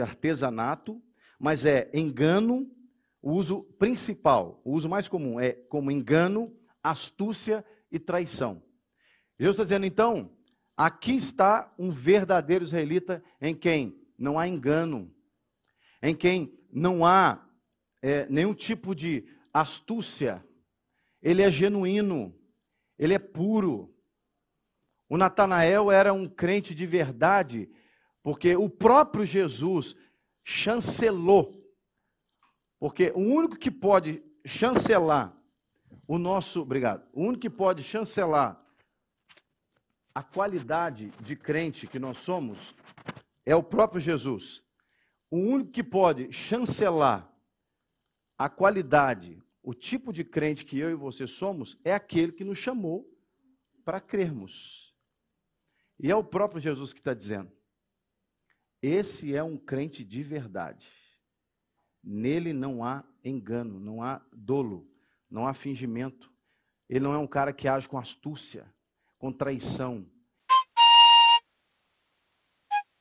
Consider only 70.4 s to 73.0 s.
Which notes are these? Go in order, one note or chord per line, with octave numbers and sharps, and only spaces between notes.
C6
A#5
G#5